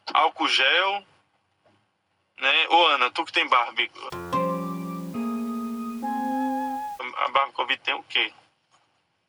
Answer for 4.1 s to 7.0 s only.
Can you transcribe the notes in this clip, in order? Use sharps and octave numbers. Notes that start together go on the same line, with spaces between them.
F2
F3 G3 C#4 C5 D6
A3 A#3 G#4 D#6
C4 G#5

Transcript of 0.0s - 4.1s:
álcool gel, né? Ô Ana, tu que tem Barbie,